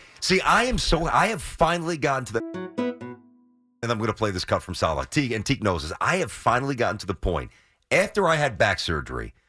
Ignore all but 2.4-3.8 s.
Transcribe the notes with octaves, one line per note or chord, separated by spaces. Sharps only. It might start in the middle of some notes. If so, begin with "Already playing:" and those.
Already playing: E4
F#3
B3 E4 B4 E5
B2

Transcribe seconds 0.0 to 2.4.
See, I am so. I have finally gotten to the.